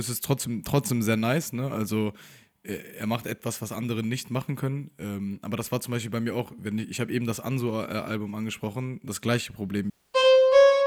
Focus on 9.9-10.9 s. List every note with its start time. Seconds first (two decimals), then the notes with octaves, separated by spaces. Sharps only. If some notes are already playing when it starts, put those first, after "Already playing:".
10.15 C5
10.52 C#5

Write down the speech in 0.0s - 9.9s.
Es ist trotzdem, trotzdem sehr nice, ne? Also er macht etwas, was andere nicht machen können. Ähm, aber das war zum Beispiel bei mir auch, wenn ich, ich habe eben das Anso-Album angesprochen, das gleiche Problem.